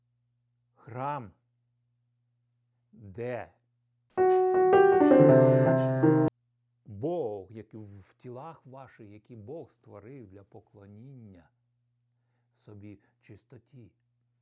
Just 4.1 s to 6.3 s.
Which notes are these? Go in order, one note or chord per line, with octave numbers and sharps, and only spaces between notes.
F#4
F#4
G4
F#4
D4
C4
D3
C3
C3
D#3